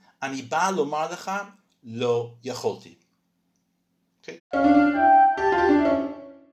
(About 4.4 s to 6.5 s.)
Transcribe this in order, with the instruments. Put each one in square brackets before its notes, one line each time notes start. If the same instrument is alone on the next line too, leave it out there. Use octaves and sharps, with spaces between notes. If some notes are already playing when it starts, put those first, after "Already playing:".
[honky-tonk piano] C#4 [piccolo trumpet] F5
[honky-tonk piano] D4
D4
[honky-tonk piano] E4 [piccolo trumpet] G5
[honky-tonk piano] G4 [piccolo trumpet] A5
[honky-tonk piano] F4
G4
D4
E4
C#4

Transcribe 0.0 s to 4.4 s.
אני בא לומר לך, לא יכולתי. Okay, אוקיי?